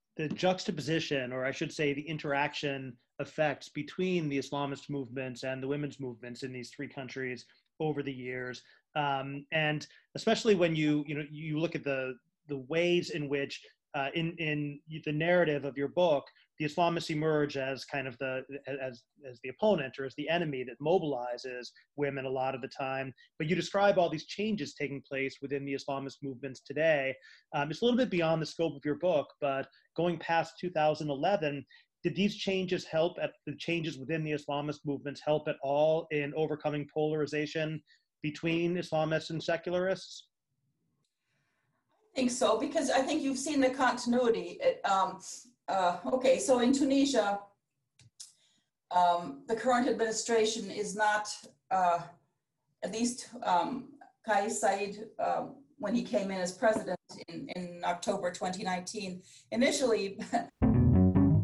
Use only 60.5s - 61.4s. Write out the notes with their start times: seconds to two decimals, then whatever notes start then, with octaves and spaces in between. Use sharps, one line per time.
60.62 D1 B1 A3 C4
60.74 F1 D2 B2
60.93 F#2 F#3
61.15 G1 G2 G3 C#4
61.30 G#2 D#3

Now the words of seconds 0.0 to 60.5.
the juxtaposition, or I should say, the interaction effects between the Islamist movements and the women's movements in these three countries over the years, um, and especially when you you know you look at the the ways in which uh, in in the narrative of your book, the Islamists emerge as kind of the as as the opponent or as the enemy that mobilizes women a lot of the time. But you describe all these changes taking place within the Islamist movements today. Um, it's a little bit beyond the scope of your book, but going past 2011. Did these changes help at the changes within the Islamist movements help at all in overcoming polarization between Islamists and secularists? Think so because I think you've seen the continuity. Um, uh, okay, so in Tunisia, um, the current administration is not, uh, at least um, Kais Saied, uh, when he came in as president in, in October 2019, initially,